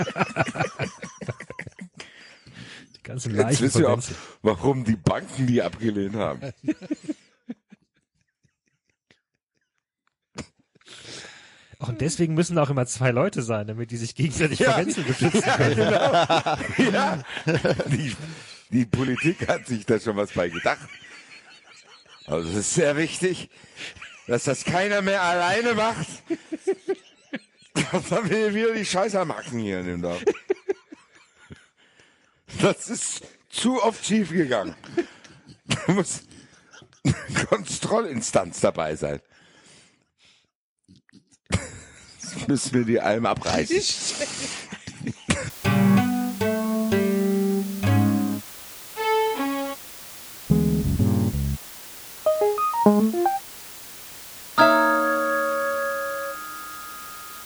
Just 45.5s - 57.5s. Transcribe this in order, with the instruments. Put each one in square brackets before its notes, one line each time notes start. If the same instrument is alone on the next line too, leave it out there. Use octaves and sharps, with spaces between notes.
[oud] A#2 C#3 G3
B3
A3
G3
G#2 C#4
[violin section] A4
C#4
[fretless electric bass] D2 E3 G#3 B3
F#1 C#2 F#2
G2 A#2 C#3
C#2
[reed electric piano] D#5
G#4
D#6
A#5
G#3
A3
F4
G5
[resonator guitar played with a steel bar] A#3 D#4 E5 [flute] C#5 [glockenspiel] D#6 F6 G#6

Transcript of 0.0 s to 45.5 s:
Die ganzen Jetzt wissen wir auch, warum die Banken die abgelehnt haben. Und deswegen müssen auch immer zwei Leute sein, damit die sich gegenseitig vor Wenzel beschützen können. ja, die, die Politik hat sich da schon was bei gedacht. Also es ist sehr wichtig, dass das keiner mehr alleine macht. Sonst haben wir wieder die Scheiße am Hacken hier in dem Dorf. Das ist zu oft schief gegangen. Da muss eine Kontrollinstanz dabei sein. Jetzt müssen wir die Alm abreißen.